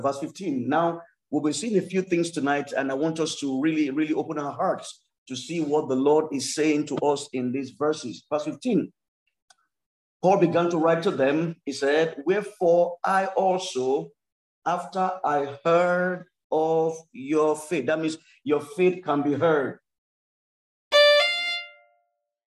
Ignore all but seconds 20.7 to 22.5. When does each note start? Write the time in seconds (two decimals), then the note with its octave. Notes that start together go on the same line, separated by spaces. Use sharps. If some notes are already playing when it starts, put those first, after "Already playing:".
20.92 D5
21.20 F5